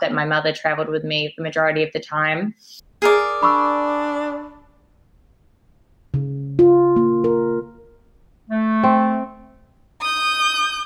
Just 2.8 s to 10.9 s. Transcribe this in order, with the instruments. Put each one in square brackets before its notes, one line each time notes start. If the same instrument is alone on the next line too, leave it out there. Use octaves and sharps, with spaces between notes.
[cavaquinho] G#4 A#4 D5
[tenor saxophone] D4 [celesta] B5 C#6 E6
[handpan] C#3
F4
A#3
A#4
[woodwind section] A3
[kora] C4
[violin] D#6 G6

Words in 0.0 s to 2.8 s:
that my mother traveled with me the majority of the time.